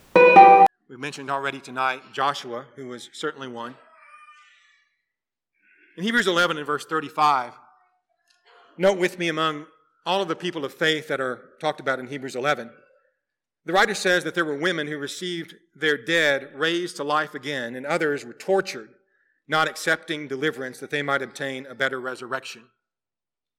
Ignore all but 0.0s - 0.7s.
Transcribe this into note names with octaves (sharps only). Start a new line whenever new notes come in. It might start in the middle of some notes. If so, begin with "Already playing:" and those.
B4
G4